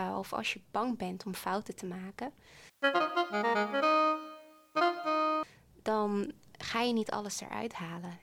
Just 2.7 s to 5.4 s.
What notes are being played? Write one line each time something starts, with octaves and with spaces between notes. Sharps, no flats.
C#4
F4
D#4
F4
G#3
A#3
G#3
C#4
D#4
D#4
F4
D#4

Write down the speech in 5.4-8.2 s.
dan ga je niet alles eruit halen.